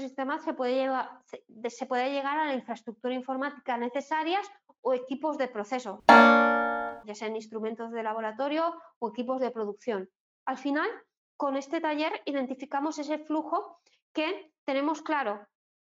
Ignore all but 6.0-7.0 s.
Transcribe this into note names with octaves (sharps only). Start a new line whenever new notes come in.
A#3 C#4 D4 D5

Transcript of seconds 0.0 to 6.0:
sistemas se puede, llegar a la infraestructura informática necesarias o equipos de proceso,